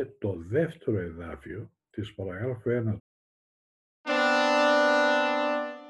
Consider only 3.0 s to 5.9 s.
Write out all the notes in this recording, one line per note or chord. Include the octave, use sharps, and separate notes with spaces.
B3 C4 D4